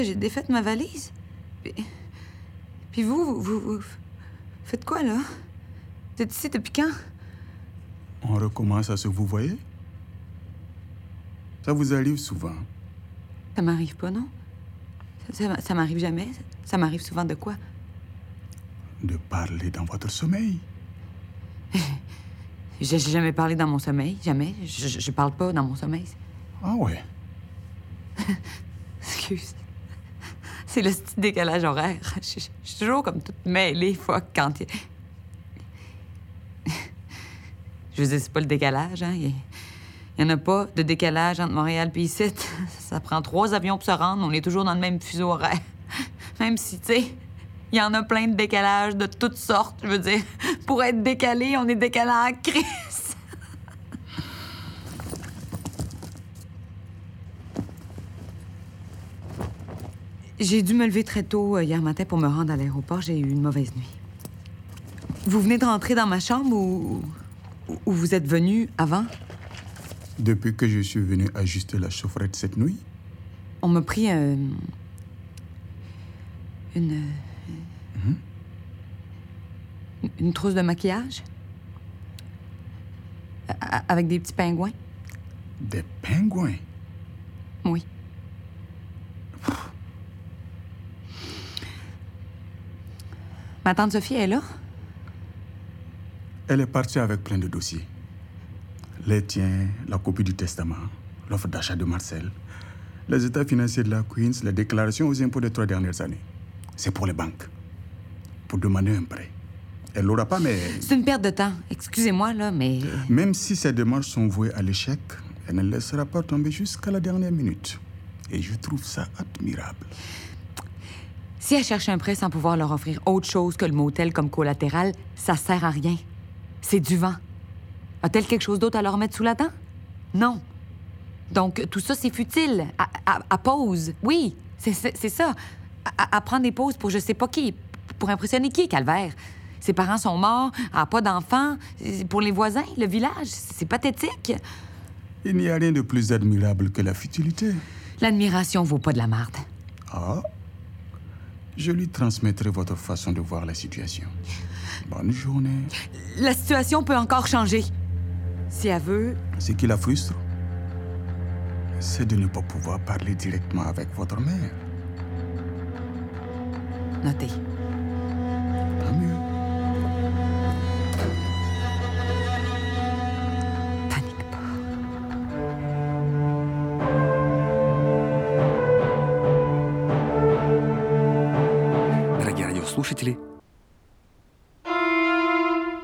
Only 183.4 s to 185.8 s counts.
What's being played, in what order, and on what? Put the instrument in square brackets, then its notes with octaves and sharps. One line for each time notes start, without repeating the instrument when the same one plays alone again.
[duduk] E4 [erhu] F4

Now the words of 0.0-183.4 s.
J'ai défait ma valise. Puis, Puis vous, vous, vous, vous faites quoi, là? Vous êtes ici depuis quand? On recommence à se vous voyez? Ça vous arrive souvent. Ça m'arrive pas, non? Ça, ça- ça m'arrive jamais. Ça, ça m'arrive souvent de quoi? De parler dans votre sommeil. J'ai jamais parlé dans mon sommeil. Jamais. Je, je- je parle pas dans mon sommeil. Ah ouais. Excuse. C'est le petit décalage horaire. Je, je- je suis toujours comme toute mêlée, fuck, quand il... Je veux dire, c'est pas le décalage, hein. Il y, en a pas de décalage entre Montréal et ici. Ça prend trois avions pour se rendre. On est toujours dans le même fuseau horaire. Même si, tu sais, il y en a plein de décalages de toutes sortes. Je veux dire, pour être décalé, on est décalé en crise. J'ai dû me lever très tôt euh, hier matin pour me rendre à l'aéroport. J'ai eu une mauvaise nuit. Vous venez de rentrer dans ma chambre ou, ou- ou vous êtes venu avant? Depuis que je suis venu ajuster la chaufferette cette nuit, On m'a pris euh, une. euh, Une trousse de maquillage? A- Avec des petits pingouins? des pingouins? Oui. Ma tante Sophie est là? Elle est partie avec plein de dossiers. Les tiens, la copie du testament, l'offre d'achat de Marcel, les états financiers de la Queens, les déclarations aux impôts des trois dernières années. C'est pour les banques. Pour demander un prêt. Elle l'aura pas, mais C'est une perte de temps. Excusez-moi, là, mais. même si ces démarches sont vouées à l'échec, elle ne laissera pas tomber jusqu'à la dernière minute. Et je trouve ça admirable. Si elle cherche un prêt sans pouvoir leur offrir autre chose que le motel comme collatéral, ça sert à rien. C'est du vent. A-t-elle quelque chose d'autre à leur mettre sous la dent? Non. Donc, tout ça, c'est futile. À, à- à pause. Oui, c'est ça. À prendre des pauses pour je sais pas qui. Pour impressionner qui, Calvaire? Ses parents sont morts, elle a pas d'enfants. Pour les voisins, le village, c'est pathétique. Il n'y a rien de plus admirable que la futilité. L'admiration vaut pas de la marde. Ah, je lui transmettrai votre façon de voir la situation. Bonne journée. La situation peut encore changer. Si elle veut, Ce qui la frustre, c'est de ne pas pouvoir parler directement avec votre mère. notez. Дорогие радиослушатели,